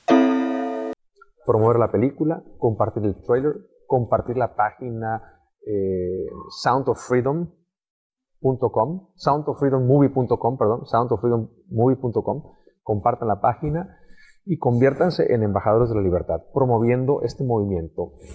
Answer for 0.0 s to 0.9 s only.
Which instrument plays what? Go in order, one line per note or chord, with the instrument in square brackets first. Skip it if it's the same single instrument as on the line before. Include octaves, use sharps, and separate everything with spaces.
[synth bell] C4 E4 A4 C#5 E5 F5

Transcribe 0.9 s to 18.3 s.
promover la película, compartir el trailer, compartir la página eh, soundoffreedom.com, soundoffreedommovie.com, perdón, soundoffreedommovie.com, compartan la página y conviértanse en embajadores de la libertad, promoviendo este movimiento.